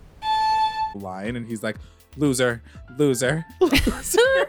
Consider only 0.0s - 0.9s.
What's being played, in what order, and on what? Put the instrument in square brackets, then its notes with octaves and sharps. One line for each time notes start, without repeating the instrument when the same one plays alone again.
[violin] A5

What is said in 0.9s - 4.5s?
line and he's like, "Loser, loser, loser."